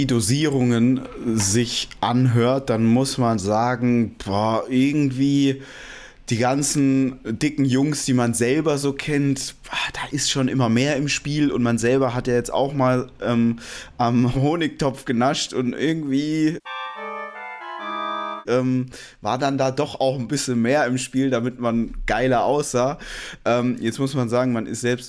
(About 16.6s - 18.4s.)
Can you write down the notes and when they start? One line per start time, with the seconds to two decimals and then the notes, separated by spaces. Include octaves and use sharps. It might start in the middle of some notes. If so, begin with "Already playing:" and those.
16.66 C5 G5 A5 A#5 C#6 D6
16.96 G#3 A4 D5
17.35 B4 F5 F#5 A5
17.60 F4 E5 G#5 B5
17.79 G#3 D#4 E4 D6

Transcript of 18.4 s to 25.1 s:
ähm, war dann da doch auch ein bisschen mehr im Spiel, damit man geiler aussah. Ähm, jetzt muss man sagen, man ist selbst